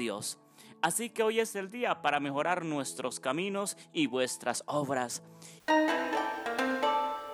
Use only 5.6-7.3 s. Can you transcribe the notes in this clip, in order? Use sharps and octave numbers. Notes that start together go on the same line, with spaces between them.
D#4 A#5
E3 C4 E4 A4
A4 D5 G5
A#3
C4
A4 D5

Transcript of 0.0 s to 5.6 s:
Dios. Así que hoy es el día para mejorar nuestros caminos y vuestras obras.